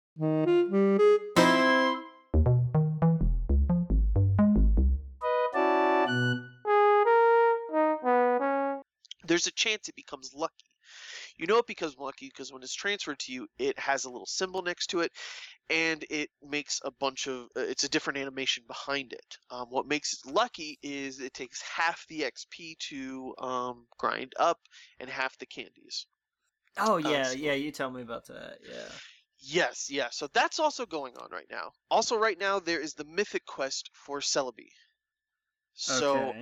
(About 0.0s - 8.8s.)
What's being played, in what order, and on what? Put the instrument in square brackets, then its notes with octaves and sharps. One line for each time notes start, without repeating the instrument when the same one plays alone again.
[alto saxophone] D#3
F4
G3
G#4
[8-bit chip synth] F3 D#4 C5 [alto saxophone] C4 [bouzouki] E4 [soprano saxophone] C6
[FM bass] D#2
B2
D#3
E3
E1
C#2
F3
G#1
G2
G#3
G#1
C2
[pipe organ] B4 D#5
C#4 E4 F#4 D5 A5
B2 F#6
[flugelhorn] G#4
A#4
D#4
B3
C#4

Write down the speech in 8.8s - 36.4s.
there's a chance it becomes lucky. You know it becomes lucky because when it's transferred to you, it has a little symbol next to it, and it makes a bunch of. Uh, it's a different animation behind it. Um, what makes it lucky is it takes half the XP to um, grind up and half the candies. Oh yeah, so- yeah. You tell me about that. Yeah. Yes, yeah. So that's also going on right now. Also, right now there is the Mythic Quest for Celebi. So Okay.